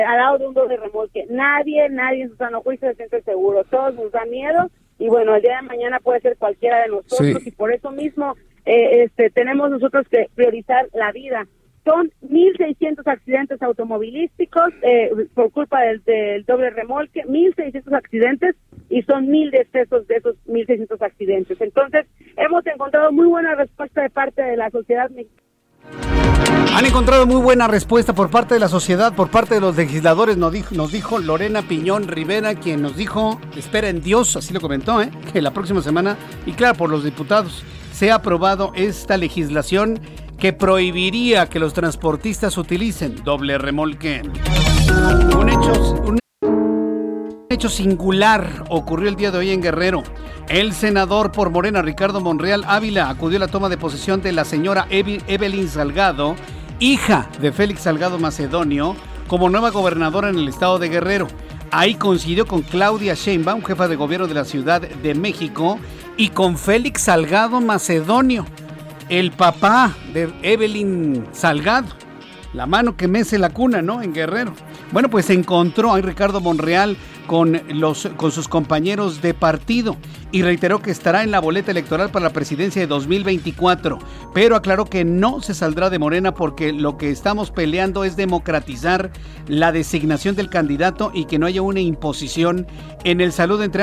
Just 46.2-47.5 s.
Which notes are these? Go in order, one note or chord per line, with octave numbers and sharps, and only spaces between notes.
A3 D#4 G#4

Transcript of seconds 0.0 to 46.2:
al lado de un doble remolque. Nadie, nadie en su sano juicio se siente seguro. Todos nos da miedo y bueno, el día de mañana puede ser cualquiera de nosotros y por eso mismo eh, este, tenemos nosotros que priorizar la vida. Son 1.600 accidentes automovilísticos eh, por culpa del, doble remolque, 1.600 accidentes y son 1.000 decesos de esos 1.600 accidentes. Entonces, hemos encontrado muy buena respuesta de parte de la sociedad mexicana. Han encontrado muy buena respuesta por parte de la sociedad, por parte de los legisladores, nos dijo, nos dijo Lorena Piñón Rivera, quien nos dijo, espera en Dios, así lo comentó, ¿eh? que la próxima semana, y claro, por los diputados, se ha aprobado esta legislación que prohibiría que los transportistas utilicen doble remolque. Un hecho, un